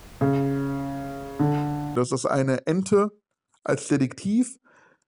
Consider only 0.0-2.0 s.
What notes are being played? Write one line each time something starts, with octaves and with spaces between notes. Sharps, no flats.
C#3
D3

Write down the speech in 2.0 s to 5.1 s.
Das ist eine Ente als Detektiv.